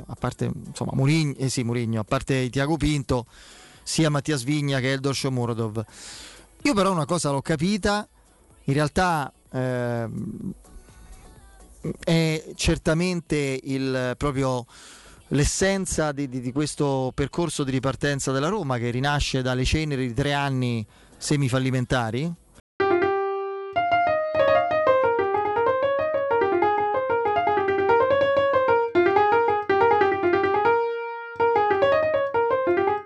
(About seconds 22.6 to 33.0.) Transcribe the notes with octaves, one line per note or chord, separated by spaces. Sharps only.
G4
F4
G4
F5
F5
D#5
D#5
C#5
D#5
F5
D#5
C5
A#4
G4
G#4
G#4
A#4
C5
C#5
D#5
C#5
A#4
G4
F4
G#4
G#4
C5
A#4
G#4
F5
G#4
G4
G4
G4
A#4
C5
C#5
C#5
C#5
C5
A#4
F4
G4
G#4
A#4
G#4
G4
A#4
G#4
G4
G4
F4
G4
G4
G#4
A#4
A#4
G#4
G4
C#5
D#5
D#5
C#5
A#4
C5
F4
G4
G#4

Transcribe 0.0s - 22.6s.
a parte insomma, Murigno, eh sì, Murigno, a parte Tiago Pinto sia Mattias Vigna che Eldor Shomurodov. Io però una cosa l'ho capita, in realtà eh, è certamente il, proprio l'essenza di, di, di, questo percorso di ripartenza della Roma che rinasce dalle ceneri di tre anni semifallimentari